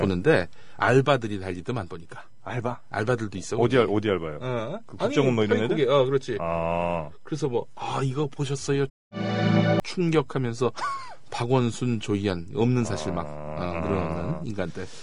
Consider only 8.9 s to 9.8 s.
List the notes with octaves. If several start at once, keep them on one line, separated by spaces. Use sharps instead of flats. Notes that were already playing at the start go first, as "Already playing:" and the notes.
A2 E3 G3 D5 F#5